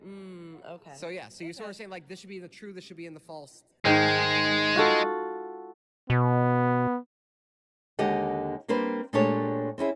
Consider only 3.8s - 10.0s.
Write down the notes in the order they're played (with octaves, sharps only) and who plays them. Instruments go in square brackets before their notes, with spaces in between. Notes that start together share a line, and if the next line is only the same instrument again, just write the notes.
[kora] G#2 D#3 [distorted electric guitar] G#3
[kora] F4 F#4 A4
[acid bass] B2 [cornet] B3
[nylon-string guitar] D#2 D3 G#3 G4 D#5 F#5
G3 A#3 C4 D4 B4 C5
A#2 G#3 A3 D4 G4 C#5
C4 C#4 E4 G#4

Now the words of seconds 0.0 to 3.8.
Mm, okay. So yeah, so you're sort of saying like this should be in the true, this should be in the false.